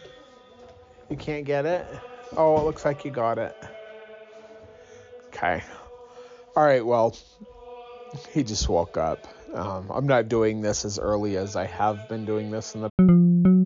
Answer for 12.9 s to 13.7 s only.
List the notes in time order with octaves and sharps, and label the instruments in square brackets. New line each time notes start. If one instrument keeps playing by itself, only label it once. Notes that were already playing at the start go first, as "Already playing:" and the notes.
[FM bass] F#3
F3
F#3